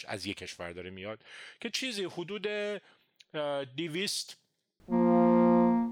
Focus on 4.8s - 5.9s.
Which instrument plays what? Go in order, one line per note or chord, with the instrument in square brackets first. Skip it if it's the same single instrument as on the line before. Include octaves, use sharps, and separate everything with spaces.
[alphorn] F3 [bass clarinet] A#3